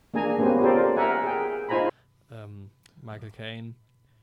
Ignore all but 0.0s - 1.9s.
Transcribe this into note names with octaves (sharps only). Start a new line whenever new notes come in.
A#3 D4 G#4 G#5 A#5
A#3 B3 C#4 G4 C5
F4 G4 A4 A#4 C5 D5
A#4 E5 F#5 G#5
G#4 G5
D#4 F4 C5 G#5 A#5 B5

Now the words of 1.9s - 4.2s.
ähm, Michael Caine,